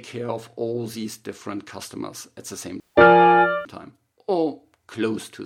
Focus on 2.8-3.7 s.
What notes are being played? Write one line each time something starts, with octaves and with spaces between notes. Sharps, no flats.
F3 A#4 D5 G#5 F6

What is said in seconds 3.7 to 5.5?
time or close to